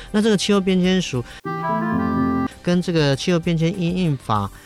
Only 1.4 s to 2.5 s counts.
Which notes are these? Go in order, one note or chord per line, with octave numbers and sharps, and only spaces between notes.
E3 G4
E4
A3
F4
F2
G4
C3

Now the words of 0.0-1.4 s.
那这个气候变迁署